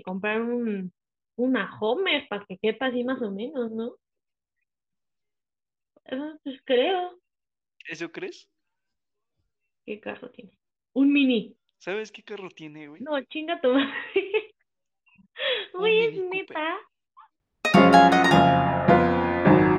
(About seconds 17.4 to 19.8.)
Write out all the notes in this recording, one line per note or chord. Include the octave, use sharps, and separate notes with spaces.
D#5
F#2 F3 G#3 C#4 F4 C#5 F5
F5 G#5
D#5 F#5
A#5
F#1 F2 F3 F5 G#5
F2 F3 B3 F4
G#1 F#2 D#3 F#3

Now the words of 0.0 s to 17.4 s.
comprar un, una Homer para que quepa así más o menos, ¿no? Eso, pues creo. ¿Eso crees? ¿Qué carro tiene? Un mini. ¿Sabes qué carro tiene, güey? No, chinga tu madre. Güey, es neta.